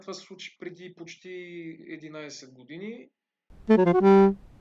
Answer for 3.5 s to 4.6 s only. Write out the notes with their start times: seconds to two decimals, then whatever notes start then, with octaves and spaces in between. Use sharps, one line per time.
3.69 A3
3.77 F#3
3.85 F3
3.93 F#4
4.01 G3